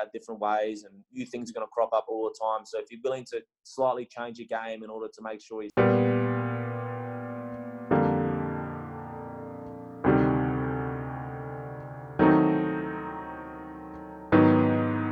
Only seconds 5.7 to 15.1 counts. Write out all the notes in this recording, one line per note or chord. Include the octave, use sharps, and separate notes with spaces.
A#2 G3 B3
F2 D3 G3 A#3
D2 C3 D#3 G3
D#3 F#3 A3 C4 D#4
G#2 D#3 F#3 B3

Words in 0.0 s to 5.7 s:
out different ways, and new things are going to crop up all the time. So if you're willing to slightly change your game in order to make sure you're